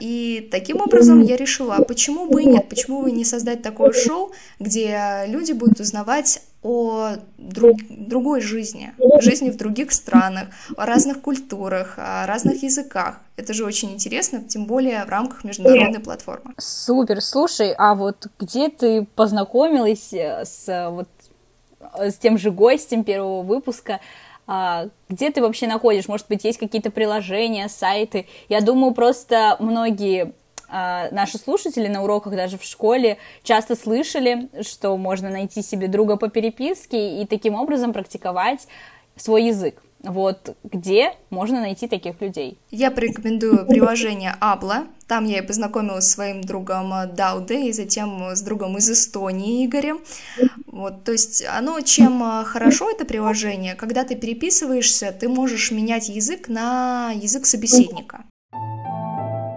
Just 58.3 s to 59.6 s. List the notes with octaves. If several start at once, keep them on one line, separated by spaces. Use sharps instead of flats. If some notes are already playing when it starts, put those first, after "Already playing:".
A2 A5
E3 A3 G5
G5
A2 E5